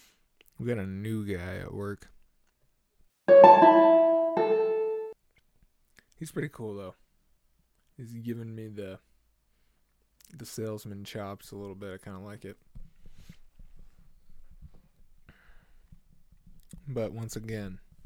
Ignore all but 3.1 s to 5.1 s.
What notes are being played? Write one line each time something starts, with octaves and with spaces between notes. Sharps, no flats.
C#5
A5
E4
A4